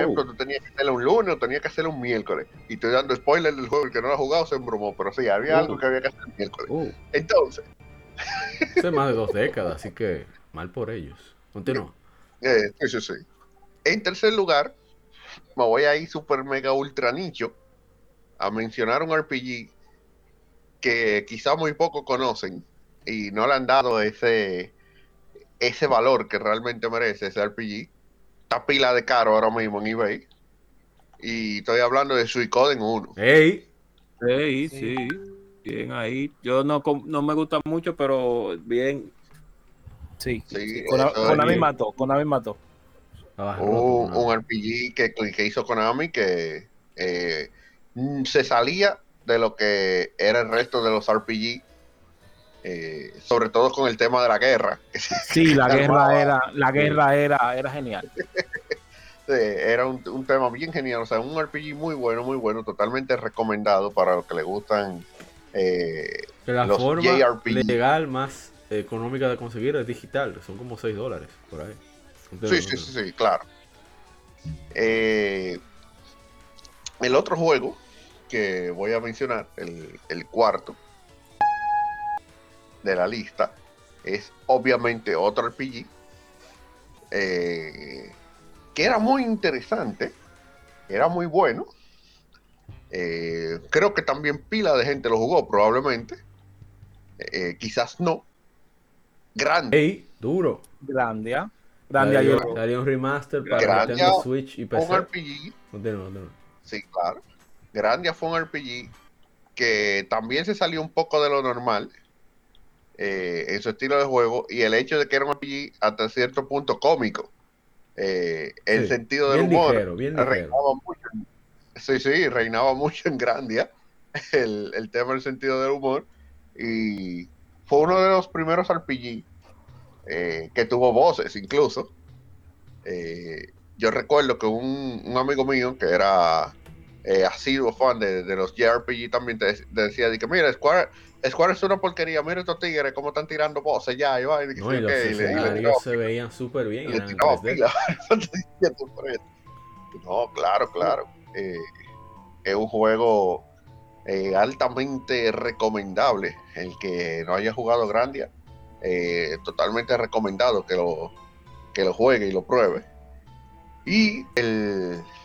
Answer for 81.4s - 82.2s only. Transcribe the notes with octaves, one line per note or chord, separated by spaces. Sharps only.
G#5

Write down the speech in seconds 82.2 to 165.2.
de la lista, es obviamente otro RPG. eh, que era muy interesante, era muy bueno. eh, creo que también pila de gente lo jugó, probablemente. eh, quizás no. Grande. ey, duro. Grandia. Grandia yo. Salió, salió un remaster para Grandia, Nintendo Switch y Un PC. RPG Continúa, continúa. Sí, claro. Grandia fue un RPG que también se salió un poco de lo normal eh, en su estilo de juego y el hecho de que era un RPG hasta cierto punto cómico. Eh, el Sí, sentido del bien humor ligero, bien reinaba mucho. en- sí, sí, reinaba mucho en Grandia el, el tema del sentido del humor y fue uno de los primeros RPG eh, que tuvo voces incluso. Eh, yo recuerdo que un, un amigo mío que era eh, asiduo fan de, de los JRPG también te, te decía de que mira Square, Square es una porquería mira estos tigres cómo están tirando voces ya y va, y No, y los ok, y le- y le tiraba- escenarios se veían súper bien. y le Eran en tiraba 3D. pila. Eso te diciendo por eso. No, claro, claro. Eh, es un juego altamente recomendable. El que no haya jugado Grandia, eh, totalmente recomendado que lo, que lo juegue y lo pruebe. Y el,